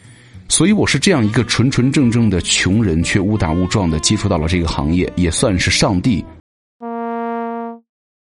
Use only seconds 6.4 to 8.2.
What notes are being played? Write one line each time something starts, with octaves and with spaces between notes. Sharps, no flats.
A#3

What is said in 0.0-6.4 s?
所以我是这样一个纯纯正正的穷人，却误打误撞的接触到了这个行业，也算是上帝